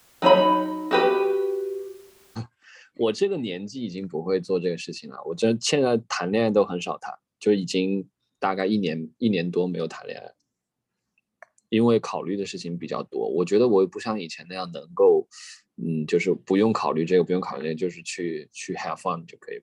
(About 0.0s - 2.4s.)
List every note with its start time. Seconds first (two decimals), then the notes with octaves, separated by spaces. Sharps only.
0.22 F#3 D#4 C#5 B5
0.91 F#4 G4 B4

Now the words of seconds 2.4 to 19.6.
我这个年纪已经不会做这个事情了。我真现在谈恋爱都很少谈，就已经大概一年一年多没有谈恋爱，因为考虑的事情比较多。我觉得我也不像以前那样能够，嗯，就是不用考虑这个，不用考虑那个，就是去去 have fun 就可以。